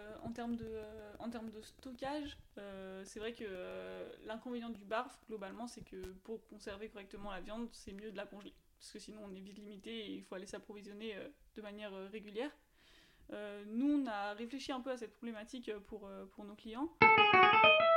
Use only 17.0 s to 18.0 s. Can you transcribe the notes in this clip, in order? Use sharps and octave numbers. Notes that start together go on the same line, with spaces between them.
A4
G#4
F#4
G#4
A4
D#5
E5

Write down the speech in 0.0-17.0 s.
en, termes de, en termes de stockage, c'est vrai que l'inconvénient du BARF, globalement, c'est que pour conserver correctement la viande, c'est mieux de la congeler parce que sinon on est vite limité et il faut aller s'approvisionner euh, de manière euh, régulière. Euh, nous, on a réfléchi un peu à cette problématique pour, pour nos clients.